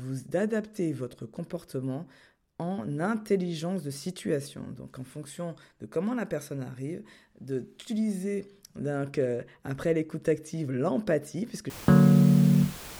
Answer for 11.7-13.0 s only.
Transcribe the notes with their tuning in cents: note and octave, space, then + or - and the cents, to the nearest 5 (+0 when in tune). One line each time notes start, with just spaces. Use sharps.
D3 +0 F#3 +0 A#3 +5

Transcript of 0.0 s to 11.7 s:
vous d'adapter votre comportement en intelligence de situation. Donc en fonction de comment la personne arrive, d'utiliser donc euh, après l'écoute active, l'empathie, puisque